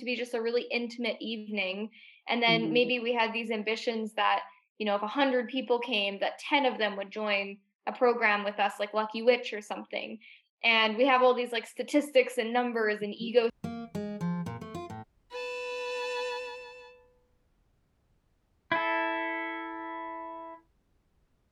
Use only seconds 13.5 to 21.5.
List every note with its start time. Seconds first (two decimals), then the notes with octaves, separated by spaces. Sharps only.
13.64 A#3
13.95 G#3
14.21 F3
14.46 A#2
14.61 A3
14.75 F4
14.90 A2
15.31 B4 A5
18.72 E4 A4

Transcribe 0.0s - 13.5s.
be just a really intimate evening. And then mm-hmm. maybe we had these ambitions that, you know, if 100 people came, that 10 of them would join a program with us, like Lucky Witch or something. And we have all these like statistics and numbers and ego